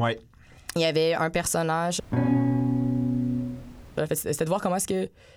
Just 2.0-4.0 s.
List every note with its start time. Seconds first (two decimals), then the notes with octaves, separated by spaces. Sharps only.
2.13 B2 C#4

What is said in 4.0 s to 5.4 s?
En fait, c'était de voir comment est-ce que.